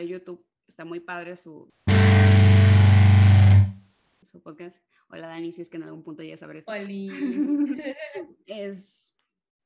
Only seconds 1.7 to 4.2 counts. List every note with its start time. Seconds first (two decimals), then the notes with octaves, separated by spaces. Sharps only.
1.88 G2 A3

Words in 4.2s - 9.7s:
su, podcast. Hola Dani, si es que en algún punto ya sabré esto. es